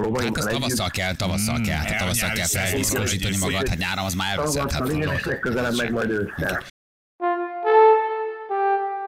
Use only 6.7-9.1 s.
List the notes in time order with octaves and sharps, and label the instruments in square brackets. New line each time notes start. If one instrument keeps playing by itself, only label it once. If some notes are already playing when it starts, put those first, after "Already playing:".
[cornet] F4
A4
G4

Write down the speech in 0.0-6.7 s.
Hát lovainkkal együtt. tavasszal kell, tavasszal kell, hát tavasszal kell hogy magad, hát nyáron az már elveszett. Hát igen, és legközelebb meg majd ősszel.